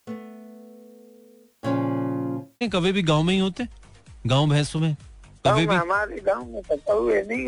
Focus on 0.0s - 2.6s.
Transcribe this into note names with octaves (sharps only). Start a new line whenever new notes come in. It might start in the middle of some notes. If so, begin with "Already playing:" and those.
A3 B3
A#2 C#3 F3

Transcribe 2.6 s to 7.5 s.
हैं कव्वे भी गाँव में ही होते गाँव भैंसों में कव्वे भी हमारे गाँव में तो कौए नहीं